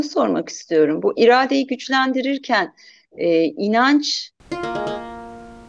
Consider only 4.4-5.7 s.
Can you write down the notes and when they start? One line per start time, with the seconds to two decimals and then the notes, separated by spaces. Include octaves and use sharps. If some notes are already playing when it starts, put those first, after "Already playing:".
4.52 F4
4.63 A#3
4.75 G#3
4.87 A#3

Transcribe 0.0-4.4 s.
sormak istiyorum. Bu iradeyi güçlendirirken e, inanç